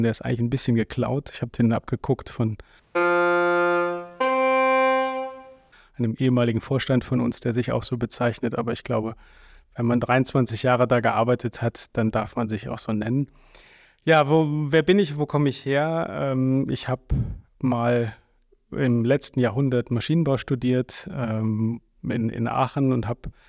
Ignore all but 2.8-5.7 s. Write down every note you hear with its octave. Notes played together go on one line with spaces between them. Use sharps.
F3
C4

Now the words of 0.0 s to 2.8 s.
Der ist eigentlich ein bisschen geklaut. Ich habe den abgeguckt von